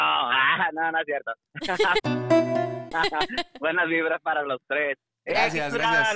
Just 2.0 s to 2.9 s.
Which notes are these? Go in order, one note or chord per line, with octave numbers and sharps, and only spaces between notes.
B2 D4
E4
F4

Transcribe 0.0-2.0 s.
Ah, no, no es cierto.